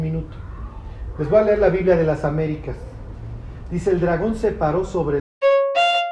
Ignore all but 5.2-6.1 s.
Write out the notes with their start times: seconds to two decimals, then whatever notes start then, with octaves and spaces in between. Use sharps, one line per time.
5.42 C#5
5.76 F5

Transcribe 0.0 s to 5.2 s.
minuto. Les voy a leer la Biblia de las Américas. Dice, el dragón se paró sobre